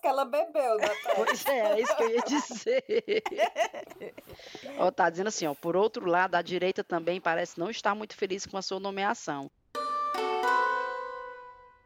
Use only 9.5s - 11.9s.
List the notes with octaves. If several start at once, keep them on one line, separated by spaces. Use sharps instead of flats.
D5
F#4 A4
B4 C5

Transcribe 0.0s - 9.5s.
que ela bebeu, né? Pois é, é isso que eu ia dizer. ó, tá dizendo assim, ó, por outro lado, a direita também parece não estar muito feliz com a sua nomeação.